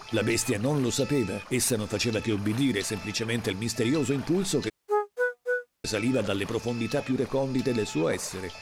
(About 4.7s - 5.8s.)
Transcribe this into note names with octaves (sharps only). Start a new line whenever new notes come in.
G#4
B4
B4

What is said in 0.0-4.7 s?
la bestia non lo sapeva, essa non faceva che obbedire semplicemente al misterioso impulso che